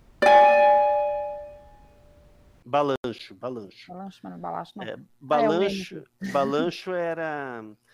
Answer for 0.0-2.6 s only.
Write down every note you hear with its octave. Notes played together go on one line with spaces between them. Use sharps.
D5 G#5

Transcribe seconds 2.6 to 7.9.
Balanço, balanço. Balanço, mas não não. É, balanço, ah, é balanço era,